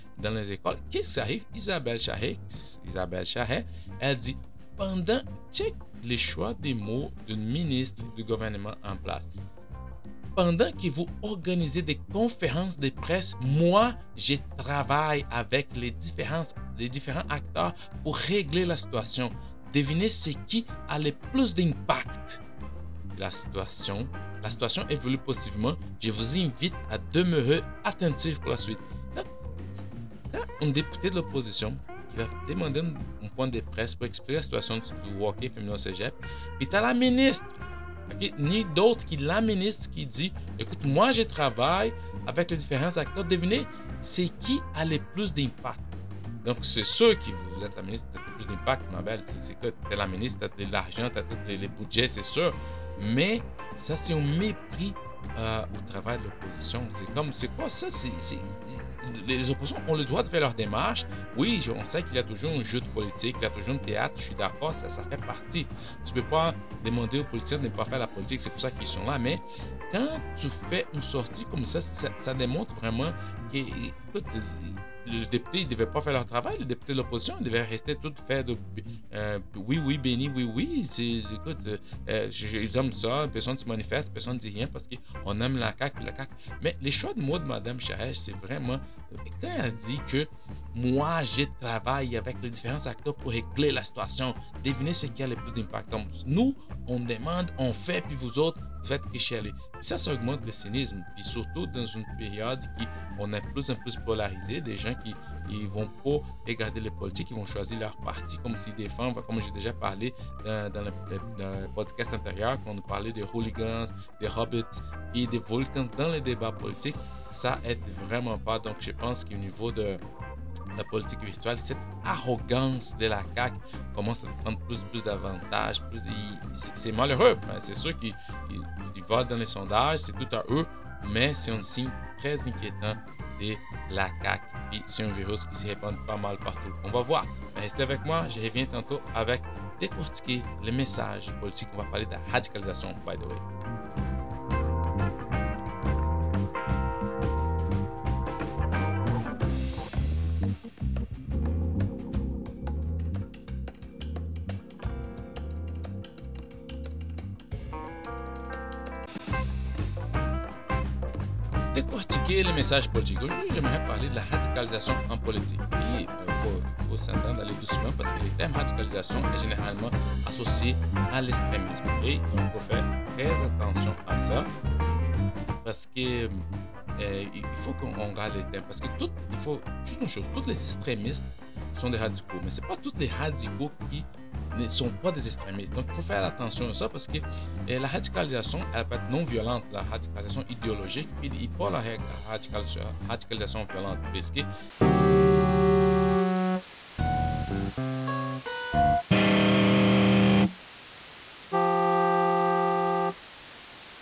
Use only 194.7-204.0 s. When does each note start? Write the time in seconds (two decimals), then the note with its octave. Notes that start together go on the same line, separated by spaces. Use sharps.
194.81 D2 C3 D#3 F#3 G4
196.99 E1 D#2 F#5
197.47 A#1 G2
197.78 C3
198.07 C#5
198.46 B4 A#5
198.74 F#1 D2 F5
199.11 G3 D#4
201.53 F3 G4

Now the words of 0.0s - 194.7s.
dans les écoles. Qu'est-ce qui arrive? Isabelle Charret, Isabelle elle dit pendant, check les choix des mots d'une ministre du gouvernement en place. Pendant que vous organisez des conférences de presse, moi, je travaille avec les différents, les différents acteurs pour régler la situation devinez ce qui a le plus d'impact. La situation la situation évolue positivement, je vous invite à demeurer attentif pour la suite. Un député de l'opposition qui va demander un point de presse pour expliquer la situation du hockey féminin au cégep, puis tu as la ministre. Ni d'autre qui la ministre qui dit écoute, moi je travaille avec les différents acteurs. Devinez, c'est qui a le plus d'impact? Donc, c'est sûr que vous êtes la ministre qui a le plus d'impact, ma belle. C'est que tu es la ministre, tu as de l'argent, tu as tous les, budgets, c'est sûr. Mais ça, c'est un mépris euh, au travail de l'opposition. C'est comme, c'est quoi ça? Les oppositions ont le droit de faire leur démarche. Oui, on sait qu'il y a toujours un jeu de politique, il y a toujours un théâtre, je suis d'accord, ça, ça fait partie. Tu peux pas demander aux politiciens de ne pas faire la politique, c'est pour ça qu'ils sont là. Mais quand tu fais une sortie comme ça, ça, démontre vraiment que, le député ne devait pas faire leur travail. Le député de l'opposition devait rester tout faire de euh, oui, oui, béni, oui, oui. écoute, euh, ils aiment ça, personne ne se manifeste, personne ne dit rien parce qu'on aime la CAQ la CAQ. Mais les choix de mots de Mme Charest, c'est vraiment. Quand elle dit que moi, je travaille avec les différents acteurs pour régler la situation, devinez ce qui a le plus d'impact. Nous, on demande, on fait, puis vous autres, faites que chialer. Ça, ça augmente le cynisme. Puis surtout dans une période qui on est plus en plus polarisé, des gens qui ne vont pas regarder les politiques, ils vont choisir leur parti comme s'ils défendent, comme j'ai déjà parlé dans, le, podcast antérieur, quand on parlait des hooligans, des hobbits et des volcans dans les débats politiques. Ça aide vraiment pas. Donc, je pense qu'au niveau de la politique virtuelle, cette arrogance de la CAQ commence à prendre plus plus d'avantages. C'est malheureux. Ben, c'est sûr qu'ils votent dans les sondages, c'est tout à eux, mais c'est un signe très inquiétant la CAQ. Puis c'est un virus qui se répand pas mal partout. On va voir. Restez avec moi, je reviens tantôt avec décortiquer les messages politiques. On va parler de la radicalisation, by the way. Les messages politiques. Aujourd'hui, j'aimerais parler de la radicalisation en politique. Et il euh, faut, s'entendre d'aller doucement parce que le terme radicalisation est généralement associé à l'extrémisme. Et il faut faire très attention à ça parce que euh, il faut qu'on regarde les termes. Parce que tout, il faut juste une chose, tous les extrémistes sont des radicaux, mais c'est pas tous les radicaux qui ne sont pas des extrémistes. Donc, il faut faire attention à ça parce que eh, la radicalisation, elle peut être non violente, la radicalisation idéologique, puis pas la radicalisation violente, parce que